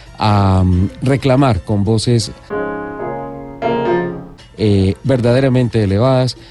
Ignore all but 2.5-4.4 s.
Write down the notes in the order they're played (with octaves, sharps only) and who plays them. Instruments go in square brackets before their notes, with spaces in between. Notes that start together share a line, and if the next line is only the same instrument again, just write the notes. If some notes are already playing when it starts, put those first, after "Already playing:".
Already playing: [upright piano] G#2 F3 C#4 F4 C#5 [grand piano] G#3
[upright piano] C#3 A#3 F4 G#4 C#5
[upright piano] F1 F2 C#3 G#3 F4 [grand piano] A#3
[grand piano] F3